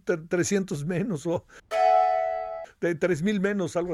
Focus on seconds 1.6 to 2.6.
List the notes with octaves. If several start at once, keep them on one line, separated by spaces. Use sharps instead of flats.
A4 E5 F#5 G#5